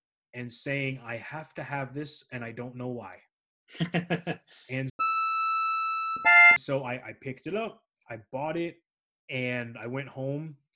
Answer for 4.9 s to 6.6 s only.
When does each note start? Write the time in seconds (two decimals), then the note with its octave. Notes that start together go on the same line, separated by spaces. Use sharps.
5.00 E6
6.25 F5 A5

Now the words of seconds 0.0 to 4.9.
and saying, I have to have this, and I don't know why. And